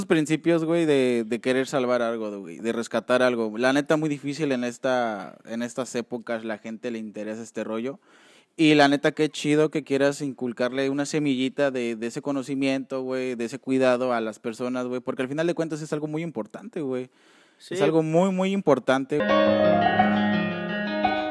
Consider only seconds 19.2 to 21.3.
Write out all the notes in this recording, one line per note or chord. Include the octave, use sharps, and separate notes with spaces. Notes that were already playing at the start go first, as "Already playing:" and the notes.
Already playing: G#3 C5
D#4 C#5
G#2 C5
D#5
F3
F5
G#3 F#5
G#2 F#5
G#3
F3
G#3
G#3
D#4
D#4 F#5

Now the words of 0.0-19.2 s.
principios, güey, de, de querer salvar algo, güey, de rescatar algo. La neta muy difícil en esta en estas épocas, la gente le interesa este rollo. Y la neta, qué chido que quieras inculcarle una semillita de, de ese conocimiento, güey, de ese cuidado a las personas, güey, porque al final de cuentas es algo muy importante, güey. Sí. Es algo muy, muy importante,